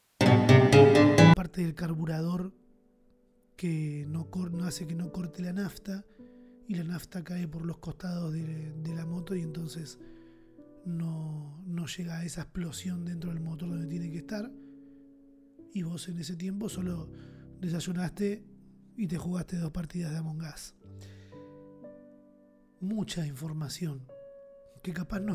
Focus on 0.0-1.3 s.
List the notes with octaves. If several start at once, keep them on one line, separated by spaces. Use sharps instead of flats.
C3
B2
C3
C#3
D3
E3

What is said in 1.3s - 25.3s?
parte del carburador que no, hace que no corte la nafta y la nafta cae por los costados de, la moto y entonces no, no, llega a esa explosión dentro del motor donde tiene que estar. Y vos en ese tiempo solo desayunaste y te jugaste dos partidas de Among Us. Mucha información que capaz no